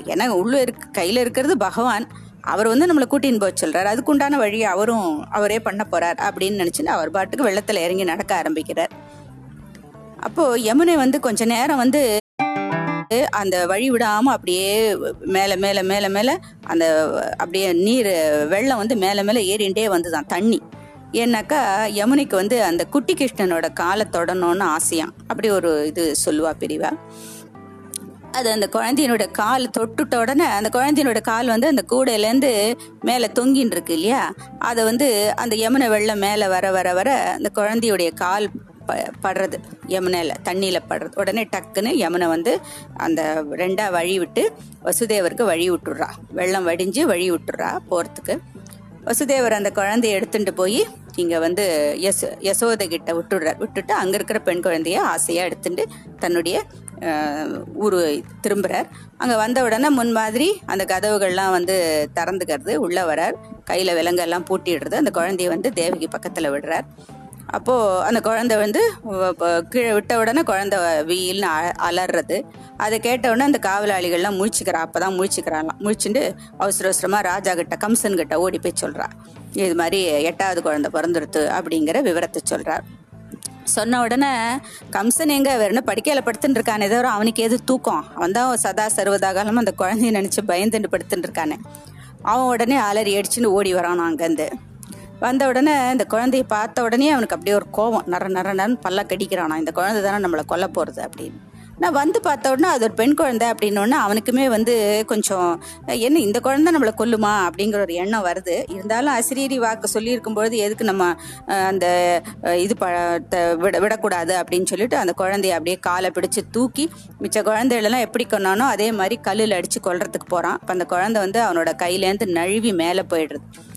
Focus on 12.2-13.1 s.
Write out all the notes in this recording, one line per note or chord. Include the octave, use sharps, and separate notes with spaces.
D4 G5
G3
E3
D4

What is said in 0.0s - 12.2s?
ஏன்னா உள்ள இருக்கு கையில இருக்கிறது பகவான். அவர் வந்து நம்மளை கூட்டின்னு போக சொல்றாரு. அதுக்குண்டான வழியை அவரும் அவரே பண்ண போறார் அப்படின்னு நினைச்சுன்னு அவர் பாட்டுக்கு வெள்ளத்துல இறங்கி நடக்க ஆரம்பிக்கிறார். அப்போ யமுனை வந்து கொஞ்ச நேரம் வந்து